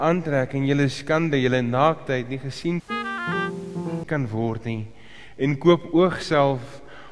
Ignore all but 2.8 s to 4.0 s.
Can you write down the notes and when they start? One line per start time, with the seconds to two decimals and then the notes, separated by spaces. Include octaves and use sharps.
2.90 A#3 G#4
3.04 G4
3.19 F4
3.27 F3
3.32 G3 G4
3.75 F3
3.86 E3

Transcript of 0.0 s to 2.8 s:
aantrek en julle skande, julle naaktheid nie gesien